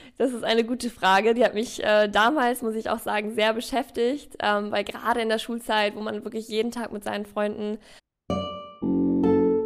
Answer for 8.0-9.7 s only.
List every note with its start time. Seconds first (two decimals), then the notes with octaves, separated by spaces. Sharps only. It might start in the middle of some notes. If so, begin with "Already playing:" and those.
8.30 D5
8.82 F#1
9.23 A4